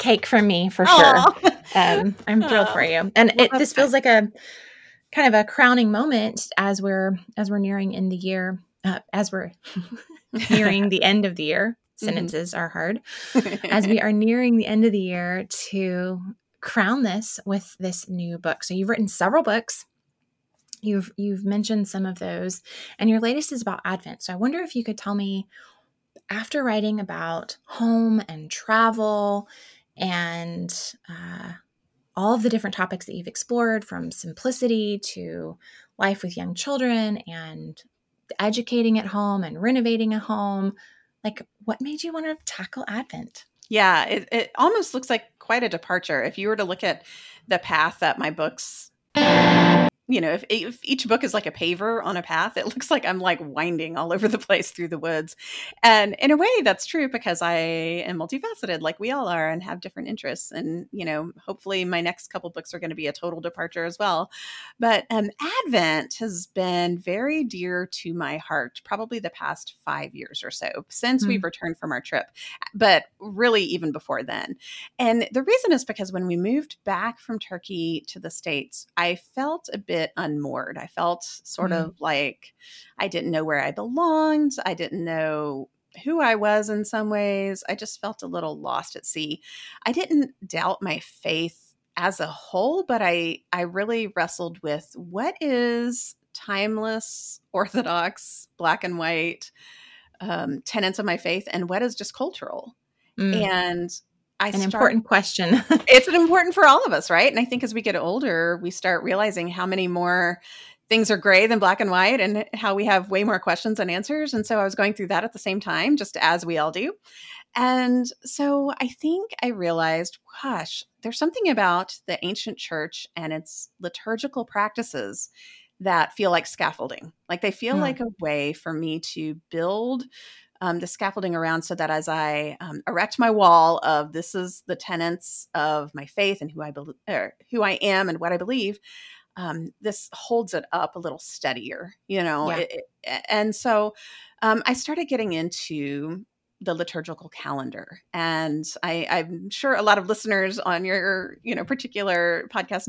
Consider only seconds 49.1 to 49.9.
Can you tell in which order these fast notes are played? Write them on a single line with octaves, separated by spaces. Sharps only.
D4 B3 F3